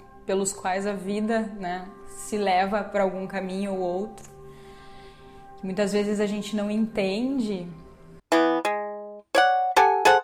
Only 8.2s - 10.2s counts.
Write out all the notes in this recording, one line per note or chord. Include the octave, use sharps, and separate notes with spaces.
E3 B3
G#3
C#5 D5 F#5
G4 A4 F#5 G#5
G#4 A4 C5 F#5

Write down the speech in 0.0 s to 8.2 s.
pelos quais a vida né, se leva para algum caminho ou outro. Muitas vezes a gente não entende